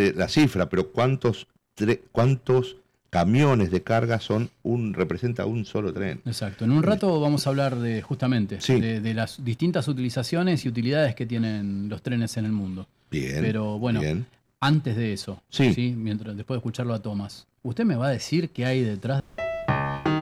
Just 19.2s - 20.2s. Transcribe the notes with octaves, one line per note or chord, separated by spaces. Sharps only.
E5
C#2
D#3